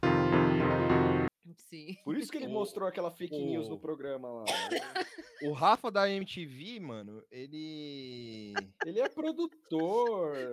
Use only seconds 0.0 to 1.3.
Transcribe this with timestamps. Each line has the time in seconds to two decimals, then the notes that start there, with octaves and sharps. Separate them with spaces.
0.03 F2 C3 D#3 F4
0.32 F2 C3 D#3
0.60 F2 C3 D#3 F4
0.70 D#4
0.80 F4
0.89 F2 C3 D#3 F#4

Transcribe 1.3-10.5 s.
Sim. Por isso que ele O- mostrou aquela fake news o- no programa lá. O Rafa da MTV, mano, ele. Ele é produtor.